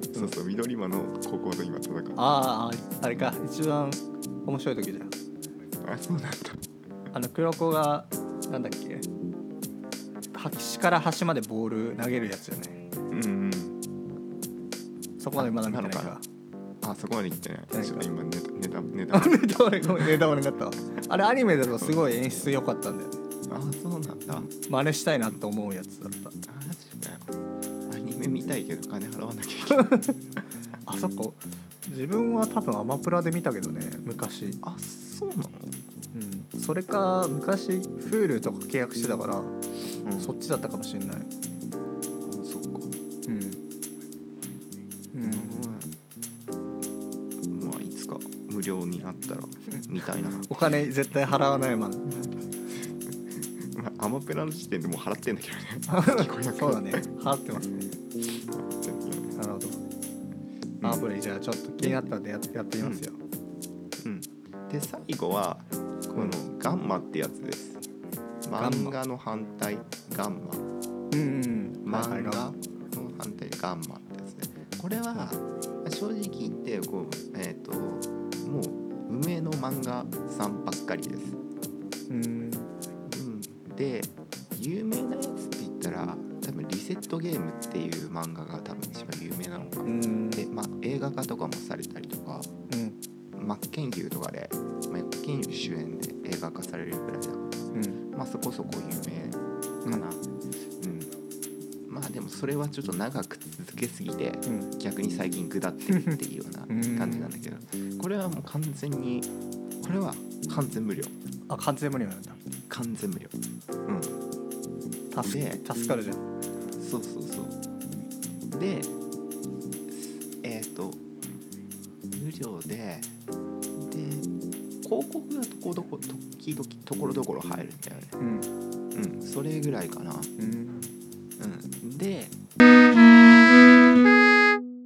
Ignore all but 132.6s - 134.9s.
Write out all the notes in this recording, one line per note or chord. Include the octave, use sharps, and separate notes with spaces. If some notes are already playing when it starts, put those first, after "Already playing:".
Already playing: B3 D#4
A#3 E4
B3
G#4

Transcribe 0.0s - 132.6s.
そうそう緑間の高校と今戦う。あああれか。一番面白い時じゃんあそうなんだ。あの黒子がなんだっけ。端から端までボール投げるやつよね。うんうんそこまでまだ見てないか。あそこまで行ってない。ちょっと今ネタネタネタあネタバレごめんネタバレになったわ。あれアニメだとすごい演出良かったんだよね。あそうなんだ。あ真似したいなと思うやつだった。マジかよ。アニメ見たいけど金払わなきゃいけない。あそこ自分は多分アマプラで見たけどね昔。あそうなの？うん。それか昔 Hulu とか契約してたからう ん。そっちだったかもしれない。そっか。うん。うん。うんまあいつか無料になったら見たいな、お金絶対払わないマンまあ、アマプラの時点でもう払ってんだけどね。聞こえなくそうだね。払ってますね。うんなるほど。アプリじゃあちょっと気になったんでやってやってみますよ、うん、で最後はこのガンマってやつです。漫画の反対ガンマ。うん、うん漫画の反対でガンマってやつでこれは正直言ってこうえっ、ともう無名の漫画さんばっかりです、うん。うん、で有名なやつって言ったら多分リセットゲームっていう漫画が多分一番有名なのかな。うん。で、まあ、映画化とかもされたりとかうん真剣佑とかで真剣佑主演で映画化されるくらいだからうん。まあそこそこ有名かな。うん、まあでもそれはちょっと長く続けすぎてうん。逆に最近下ってるっていうような うん。感じなんだけどこれはもう完全にこれは完全無料。あ完全無料なんだ。完全無料。うん。助で助かるじゃん。そうそうそう。でえっ、と無料でこどこ時々ところどころ入るんだよね。うん。うん。それぐらいかな。うん。うんで